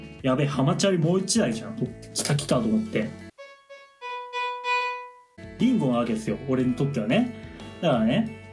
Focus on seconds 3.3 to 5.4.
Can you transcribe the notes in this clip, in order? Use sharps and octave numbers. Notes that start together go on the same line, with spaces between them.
C#5
C#5
B4
B4
B4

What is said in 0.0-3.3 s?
やべえ、ハマチャリもう一台じゃん。来た来たと思って。